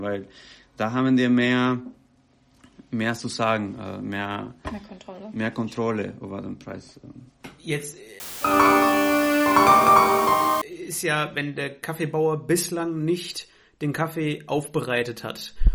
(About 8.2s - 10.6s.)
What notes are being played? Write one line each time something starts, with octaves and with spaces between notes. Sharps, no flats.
D4 D#6
D6
C#6
D6
C6
C#6
D#4 D6
D6
C#6
C6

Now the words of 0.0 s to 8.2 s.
weil da haben wir mehr, mehr zu sagen, äh, mehr, Mehr Kontrolle. mehr Kontrolle über den Preis. Jetzt